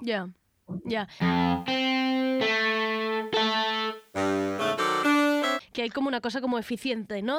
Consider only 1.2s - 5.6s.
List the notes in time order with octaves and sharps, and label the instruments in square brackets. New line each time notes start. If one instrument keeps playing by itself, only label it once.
[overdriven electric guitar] F2
C4
A3
A4 E5
[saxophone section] G2
E2 G#2 C#3 A3
D#3 F#3 F#4 A4 C5 D5
D4
C4 D4 C5 C#5 E5